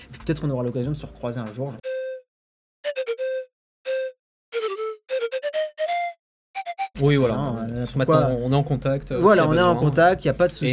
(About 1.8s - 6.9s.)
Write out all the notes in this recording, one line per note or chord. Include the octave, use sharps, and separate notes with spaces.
C5
D5
C5
A#4
C5
C5
A#4
A4
G4
A4
C5
A#4
C5
D5
D#5
D#5
F5
G5
F5
G5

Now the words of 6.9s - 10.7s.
Oui, voilà. euh, Maintenant, on est en contact. Voilà, on est en contact, il n'y a pas de souci.